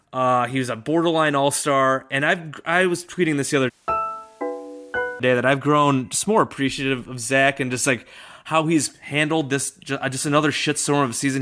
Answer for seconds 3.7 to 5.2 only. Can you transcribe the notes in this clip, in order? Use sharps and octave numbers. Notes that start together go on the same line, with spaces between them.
A4 E5 A5 E6
D4 F#4 B4 E5
B4 F#5 B5 F#6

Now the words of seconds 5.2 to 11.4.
day that I've grown just more appreciative of Zach and just like how he's handled this just, just another shitstorm of a season.